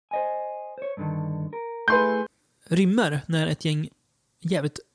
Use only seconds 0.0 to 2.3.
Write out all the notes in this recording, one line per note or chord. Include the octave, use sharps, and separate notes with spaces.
C5 D#5 G#5
C5 C#5
G2 D3 D#3
A#4
A3 E4 G#4 B4 C6 G6